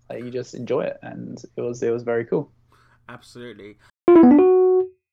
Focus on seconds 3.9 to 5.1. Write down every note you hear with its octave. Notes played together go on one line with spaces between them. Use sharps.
F4
E4
B3
D4
F#4